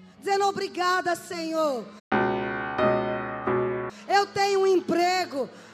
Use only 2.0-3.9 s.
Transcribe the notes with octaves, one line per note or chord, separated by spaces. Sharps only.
C#2 B2
C#2 B2 D#5
C#2 B2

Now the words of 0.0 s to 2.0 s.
dizendo obrigada, Senhor.